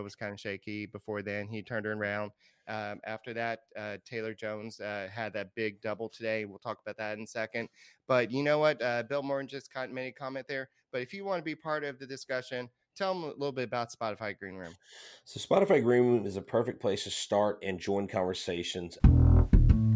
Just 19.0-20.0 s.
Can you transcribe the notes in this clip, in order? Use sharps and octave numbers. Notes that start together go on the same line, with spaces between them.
E1
D#1
A2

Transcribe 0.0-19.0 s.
was kind of shaky before then. He turned around. Um, after that, uh, Taylor Jones uh, had that big double today. We'll talk about that in a second. But you know what? Uh, Bill Morton just made a comment there. But if you want to be part of the discussion, tell them a little bit about Spotify Green Room. So, Spotify Green Room is a perfect place to start and join conversations